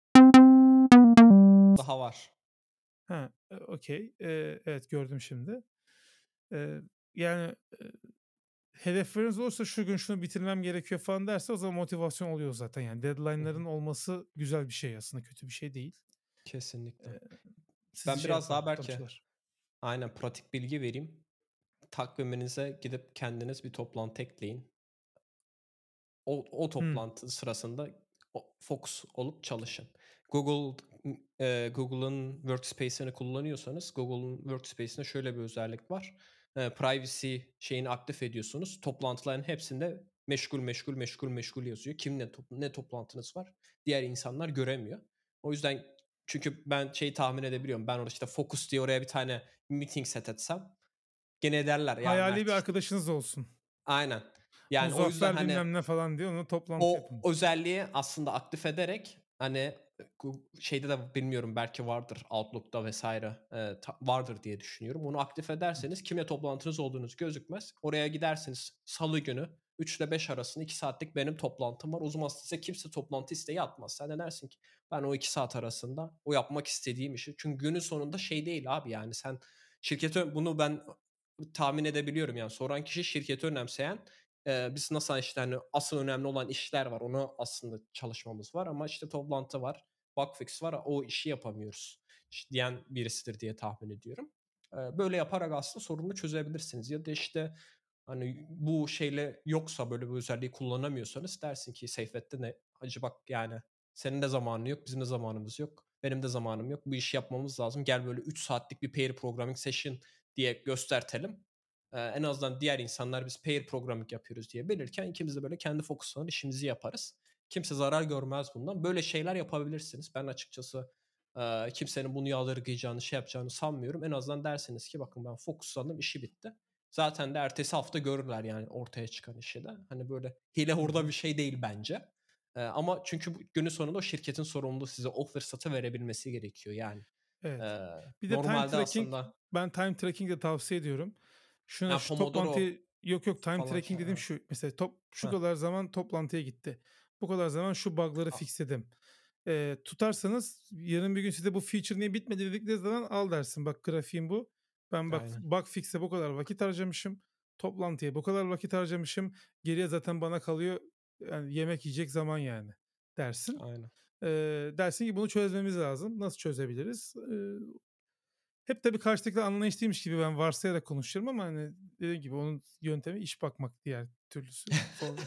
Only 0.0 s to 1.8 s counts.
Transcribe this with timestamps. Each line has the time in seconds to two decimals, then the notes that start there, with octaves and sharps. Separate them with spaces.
0.15 C4
0.34 C4
0.92 B3
1.04 A#3
1.17 A#3
1.30 G3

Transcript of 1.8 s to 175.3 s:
daha var. Ha, e, okey. Eee, evet gördüm şimdi. Eee, yani e, hedefleriniz olursa şu gün şunu bitirmem gerekiyor falan derse o zaman motivasyon oluyor zaten. Yani deadline'ların olması güzel bir şey aslında kötü bir şey değil. Kesinlikle. Sizi Ben şey biraz daha belki aynen pratik bilgi vereyim. Takviminize gidip kendiniz bir toplantı ekleyin. O, o Hmm. toplantı sırasında o- focus olup çalışın. Google e, Google'ın Workspace'ini kullanıyorsanız Google'ın Workspace'inde şöyle bir özellik var. E, privacy şeyini aktif ediyorsunuz. Toplantıların hepsinde meşgul meşgul meşgul meşgul yazıyor. Kim ne, top- ne toplantınız var? Diğer insanlar göremiyor. O yüzden çünkü ben şeyi tahmin edebiliyorum. Ben orada işte focus diye oraya bir tane meeting set etsem gene derler ya Hayali bir Mert. arkadaşınız olsun. Aynen. Yani o yüzden hani ne falan diye onu toplantı o yapın. özelliği aslında aktif ederek hani şeyde de bilmiyorum belki vardır Outlook'ta vesaire e, vardır diye düşünüyorum. Onu aktif ederseniz kimle toplantınız olduğunuz gözükmez. Oraya gidersiniz salı günü 3 ile 5 arasında 2 saatlik benim toplantım var. O zaman size kimse toplantı isteği atmaz. Sen de dersin ki ben o 2 saat arasında o yapmak istediğim işi. Çünkü günün sonunda şey değil abi yani sen şirkete bunu ben tahmin edebiliyorum yani soran kişi şirketi önemseyen ee, biz nasıl işte hani asıl önemli olan işler var. Onu aslında çalışmamız var ama işte toplantı var, bug fix var. O işi yapamıyoruz diyen birisidir diye tahmin ediyorum. Böyle yaparak aslında sorunu çözebilirsiniz. Ya da işte hani bu şeyle yoksa böyle bir özelliği kullanamıyorsanız dersin ki Seyfet'te ne? Acı bak yani senin de zamanın yok, bizim de zamanımız yok. Benim de zamanım yok. Bu işi yapmamız lazım. Gel böyle 3 saatlik bir pair programming session diye göstertelim. Ee, en azından diğer insanlar biz pair programming yapıyoruz diye belirken ikimiz de böyle kendi fokuslanır işimizi yaparız. Kimse zarar görmez bundan. Böyle şeyler yapabilirsiniz. Ben açıkçası e, kimsenin bunu yadırgayacağını şey yapacağını sanmıyorum. En azından dersiniz ki bakın ben fokuslandım işi bitti. Zaten de ertesi hafta görürler yani ortaya çıkan işi de. Hani böyle hile hurda bir şey değil bence. Ee, ama çünkü günün sonunda o şirketin sorumluluğu size o fırsatı verebilmesi gerekiyor yani. Evet. Ee, Bir de time normalde tracking aslında ben time tracking de tavsiye ediyorum. Şuna Ya şu toplantıyı Yok yok time Falan tracking şey, dediğim ha. şu. Mesela top, şu Heh. kadar zaman toplantıya gitti. Bu kadar zaman şu bug'ları fixledim. Ee, tutarsanız yarın bir gün size bu feature niye bitmedi dedikleri zaman al dersin. Bak grafiğim bu. Ben bak Aynen. bug fix'e bu kadar vakit harcamışım. Toplantıya bu kadar vakit harcamışım. Geriye zaten bana kalıyor yani yemek yiyecek zaman yani dersin. Aynen. Ee, dersin ki bunu çözmemiz lazım. Nasıl çözebiliriz? Ee, hep tabii karşıdakiler anlayışlıymış gibi ben varsayarak konuşuyorum ama hani dediğim gibi onun yöntemi iş bakmak diğer türlüsü.